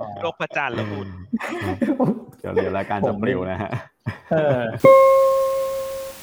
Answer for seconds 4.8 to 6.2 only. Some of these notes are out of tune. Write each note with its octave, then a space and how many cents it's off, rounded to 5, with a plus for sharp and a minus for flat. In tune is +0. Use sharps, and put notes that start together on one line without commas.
C5 +45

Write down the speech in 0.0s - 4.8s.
โรคประจันแล้วคุณเดี๋ยวเรียนรายการจะปลิวนะฮะเออ